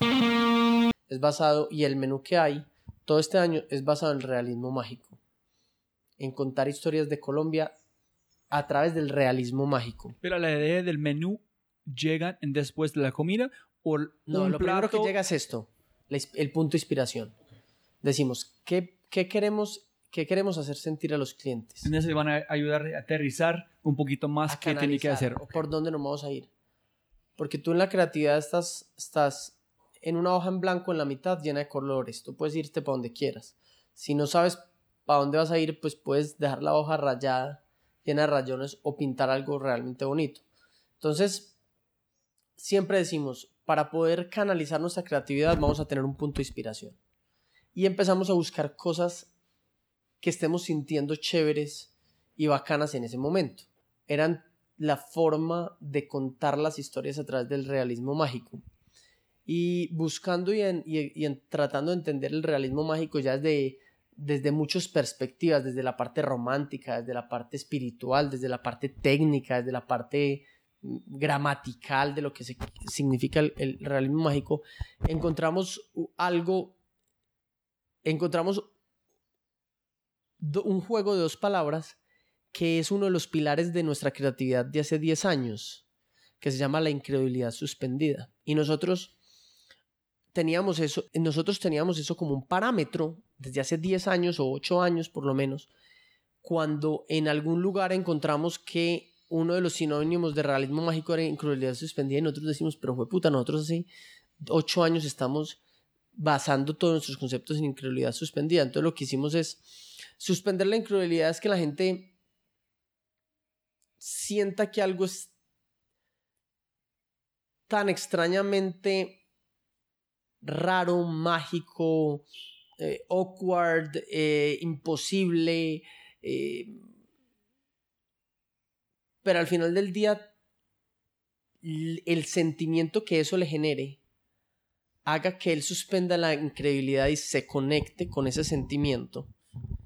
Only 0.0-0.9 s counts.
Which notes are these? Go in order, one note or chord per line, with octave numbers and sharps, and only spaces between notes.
A#3
C4
A#3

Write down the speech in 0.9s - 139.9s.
es basado, y el menú que hay todo este año es basado en el realismo mágico en contar historias de Colombia a través del realismo mágico. Pero la idea del menú llega después de la comida o no, lo primero que llega es esto, el punto de inspiración. Decimos, ¿qué, queremos, ¿qué queremos hacer sentir a los clientes? Entonces van a ayudar a aterrizar un poquito más qué tiene que hacer. ¿Por dónde nos vamos a ir? Porque tú en la creatividad estás, estás en una hoja en blanco en la mitad llena de colores. Tú puedes irte para donde quieras. Si no sabes para dónde vas a ir, pues puedes dejar la hoja rayada, llena de rayones o pintar algo realmente bonito. Entonces, siempre decimos, para poder canalizar nuestra creatividad vamos a tener un punto de inspiración. Y empezamos a buscar cosas que estemos sintiendo chéveres y bacanas en ese momento. Eran la forma de contar las historias a través del realismo mágico. Y buscando y, en, tratando de entender el realismo mágico ya desde, desde muchas perspectivas, desde la parte romántica, desde la parte espiritual, desde la parte técnica, desde la parte mm, gramatical de lo que significa el, realismo mágico, encontramos algo, encontramos un juego de dos palabras que es uno de los pilares de nuestra creatividad de hace 10 años, que se llama la incredulidad suspendida. Y nosotros teníamos eso, nosotros teníamos eso como un parámetro desde hace 10 años o 8 años por lo menos, cuando en algún lugar encontramos que uno de los sinónimos de realismo mágico era incredulidad suspendida y nosotros decimos, pero fue puta, nosotros hace 8 años estamos basando todos nuestros conceptos en incredulidad suspendida. Entonces lo que hicimos es suspender la incredulidad, es que la gente sienta que algo es tan extrañamente raro, mágico, eh, awkward, eh, imposible, eh, pero al final del día el sentimiento que eso le genere haga que él suspenda la incredulidad y se conecte con ese sentimiento